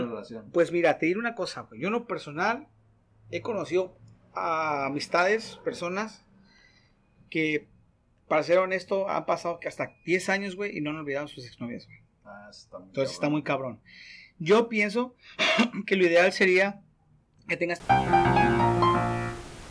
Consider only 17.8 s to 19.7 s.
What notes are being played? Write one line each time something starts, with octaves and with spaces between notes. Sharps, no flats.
C2 G5
F3
G5
C2
G#5
A#2
A#1 A#5
F3
C6
A#1